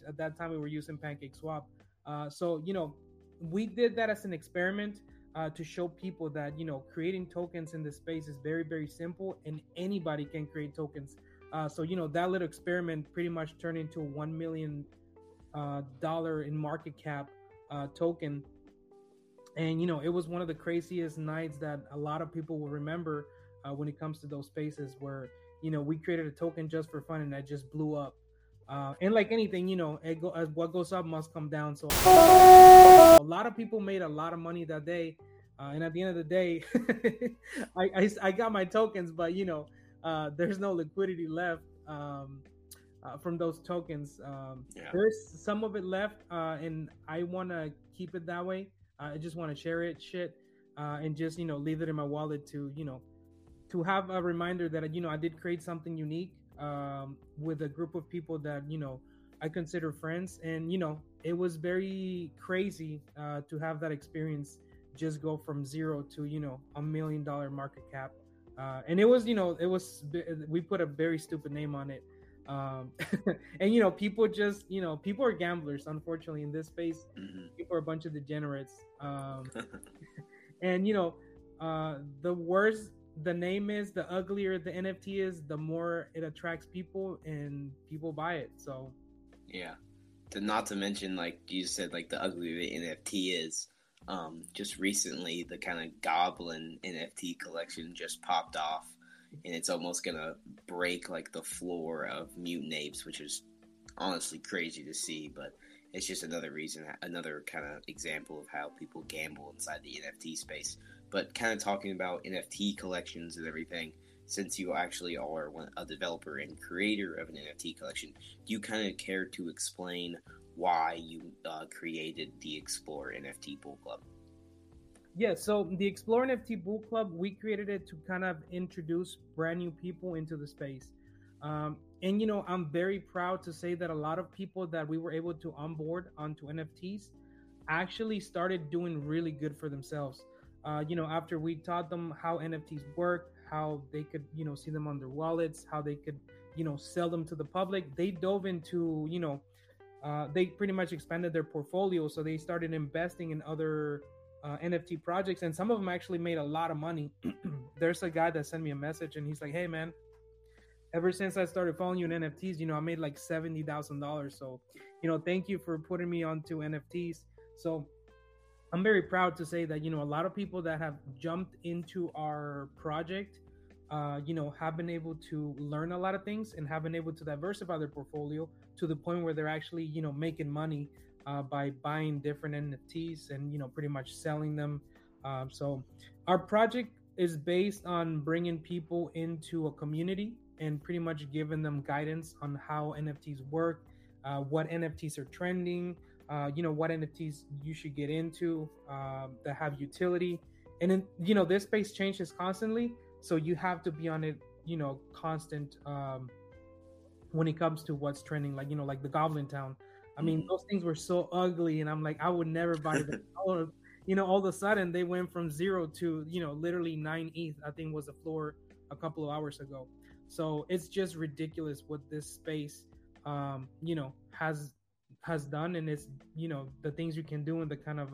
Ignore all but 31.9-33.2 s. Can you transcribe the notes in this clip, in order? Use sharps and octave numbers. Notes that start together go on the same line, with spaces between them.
F#4
E4
F#4
F#4
F#4
E4